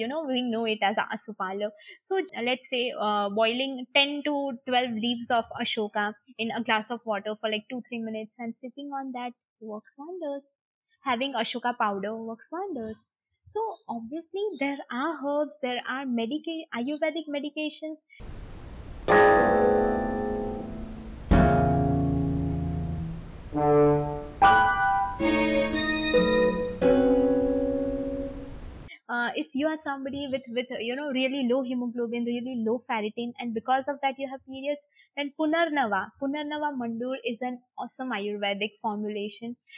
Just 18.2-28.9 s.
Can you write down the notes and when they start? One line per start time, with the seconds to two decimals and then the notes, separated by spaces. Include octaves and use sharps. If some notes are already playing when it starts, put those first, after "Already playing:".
19.08 G#1 G2 G#3 C#4 E4 F4 D5
19.37 A3 B3 B4
21.31 E2 A#2 C#3 C#4
23.54 D3
24.42 G5 B5 D6 F#6
25.20 A3 D#4 E4 C#5
25.73 D#4 D#6 A#6
26.14 F#3 A3 B4
26.81 C4 C#4 F#4 B4 C#5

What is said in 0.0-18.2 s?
You know we know it as Asupalam. So let's say uh, boiling 10 to 12 leaves of Ashoka in a glass of water for like two three minutes and sipping on that works wonders. Having Ashoka powder works wonders. So obviously there are herbs, there are medica- Ayurvedic medications.